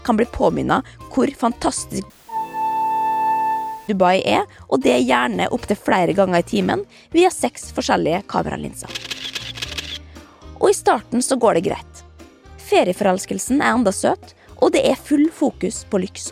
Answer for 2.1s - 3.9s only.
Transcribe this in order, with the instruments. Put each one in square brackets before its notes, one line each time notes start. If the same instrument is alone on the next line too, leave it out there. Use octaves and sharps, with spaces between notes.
[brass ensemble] C3 E3 A3 A5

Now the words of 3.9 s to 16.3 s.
Dubai er, og det er gjerne opptil flere ganger i timen via seks forskjellige kameralinser. Og i starten så går det greit. Ferieforelskelsen er enda søt, og det er full fokus på lyks